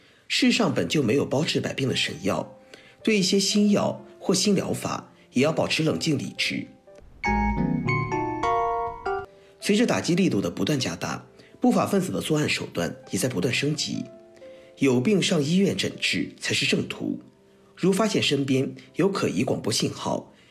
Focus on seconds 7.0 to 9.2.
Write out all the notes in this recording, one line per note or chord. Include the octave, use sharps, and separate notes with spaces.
A1 G#3 F#4 G#5 A#5 C#7
D#3 F3 F#3 A3 B3 C#4
A#2 D3 F#4 C6 C#7
D#4 F4 F#4 A5
A#4 F5 A#5 B5 C#6
G4 F#5 F6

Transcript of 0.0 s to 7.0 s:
世上本就没有包治百病的神药，对一些新药或新疗法。也要保持冷静理智。